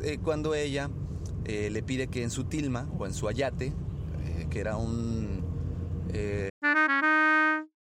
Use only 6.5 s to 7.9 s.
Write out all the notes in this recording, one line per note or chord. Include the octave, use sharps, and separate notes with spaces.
D4
D#4
C#4
D#4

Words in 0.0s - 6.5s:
eh, cuando ella eh, le pide que en su tilma o en su ayate, que era un,